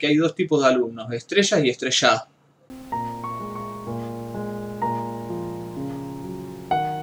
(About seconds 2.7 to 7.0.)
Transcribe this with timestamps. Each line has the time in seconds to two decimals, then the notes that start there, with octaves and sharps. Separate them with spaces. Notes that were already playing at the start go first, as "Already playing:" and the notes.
Already playing: C4
2.92 A#2 A#5
3.24 C#6
3.39 G#3
3.55 C#6
3.87 A#2
4.34 G#3
4.82 A#2 A#5
5.29 F3
5.77 C#3
6.24 F#3
6.71 D#3 F#5